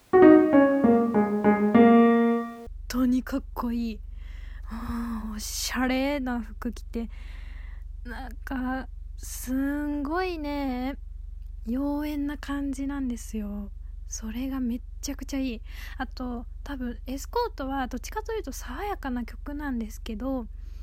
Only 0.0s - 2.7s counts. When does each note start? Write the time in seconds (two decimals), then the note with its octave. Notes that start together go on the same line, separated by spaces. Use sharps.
0.13 F#4
0.22 D#4
0.53 C#4
0.84 A#3
1.14 G#3
1.44 G#3
1.74 A#3